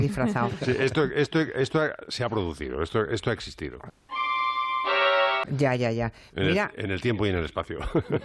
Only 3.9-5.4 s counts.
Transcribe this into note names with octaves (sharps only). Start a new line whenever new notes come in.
C6 D6
G4 C#5 E5 A#5 F6